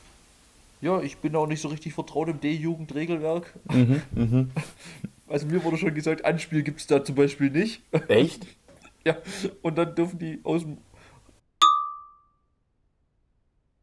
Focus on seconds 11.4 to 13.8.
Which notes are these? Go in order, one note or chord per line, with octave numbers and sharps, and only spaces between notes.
D6 D#6